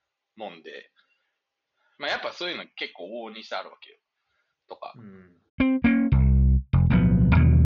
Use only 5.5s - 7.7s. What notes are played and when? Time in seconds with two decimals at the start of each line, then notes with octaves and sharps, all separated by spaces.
5.60 C4
5.84 A#3 C#4
6.12 C2
6.73 F1
6.90 D1 B1 F3 B3
7.35 D#2 B2 D3 F#3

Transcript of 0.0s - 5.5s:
もんで、まあやっぱそういうの結構往々にしてあるわけよ。とか、うん。